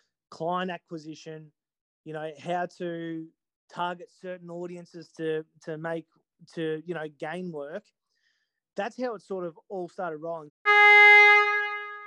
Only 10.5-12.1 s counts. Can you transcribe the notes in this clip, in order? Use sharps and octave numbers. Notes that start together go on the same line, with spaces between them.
G#4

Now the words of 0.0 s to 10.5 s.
client acquisition, you know, how to target certain audiences to to make to, you know, gain work. That's how it sort of all started rolling.